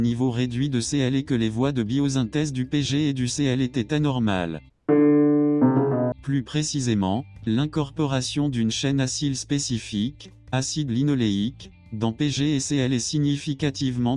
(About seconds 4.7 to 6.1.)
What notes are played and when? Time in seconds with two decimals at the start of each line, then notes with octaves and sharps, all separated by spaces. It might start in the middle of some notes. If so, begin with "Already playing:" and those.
4.89 D3
5.61 C3
5.76 C#3
5.91 B2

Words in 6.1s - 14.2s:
Plus précisément, l'incorporation d'une chaîne acyle spécifique, acide linoléique, dans PG et CL est significativement